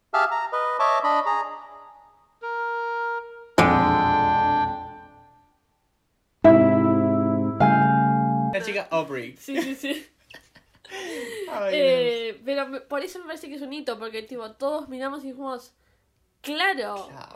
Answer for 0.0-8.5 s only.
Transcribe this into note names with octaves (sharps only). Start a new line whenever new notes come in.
G4 G#4 E5 F5 A5 F6
A#5
B4 D#5
C#5 D#5 E5 A5 C#6 D6
D4 D#5 B5
G#4 A#5
A#4
E1 A#1 F2 D3 G#3 D4 G5
G#2 C3 E4 E5
C#3 G3 A3 F5 G#5 G6